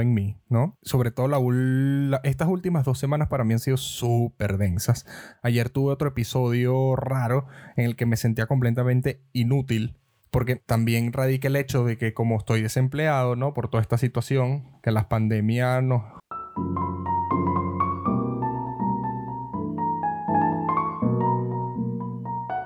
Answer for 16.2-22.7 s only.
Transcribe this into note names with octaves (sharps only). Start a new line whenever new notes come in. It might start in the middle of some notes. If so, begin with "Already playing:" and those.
E6
F#2 C#3 F3 B5
C6
B5
A#5
F#2 C#3 F3 C6
B5
C6
C#6
C2 B2 G3 A#3 D6
A5
A#5
A5
C2 B2 G3 A#3 A#5
A5
A#5
G2 E3 A3 B5
A#5
G#5
G2 E3 A3 A5
G#5
A5
A5
C6
C#6
B2 F#3 A#3
A#5
B5
A#5
B2 F#3 A#3
B5
A#5
F#5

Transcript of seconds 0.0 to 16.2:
en mí, ¿no? Sobre todo la, estas últimas dos semanas para mí han sido súper densas. Ayer tuve otro episodio raro en el que me sentía completamente inútil, porque también radica el hecho de que como estoy desempleado, ¿no? Por toda esta situación, que la pandemia nos